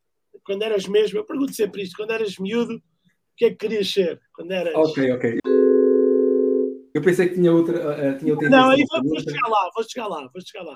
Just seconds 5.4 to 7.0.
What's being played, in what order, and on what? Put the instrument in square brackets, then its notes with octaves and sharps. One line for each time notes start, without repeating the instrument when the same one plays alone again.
[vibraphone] C4 F#4 G#4 A4 B4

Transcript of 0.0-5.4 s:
quando eras mesmo, eu pergunto sempre isto, quando eras miúdo, que é que querias ser quando eras. Ok, ok.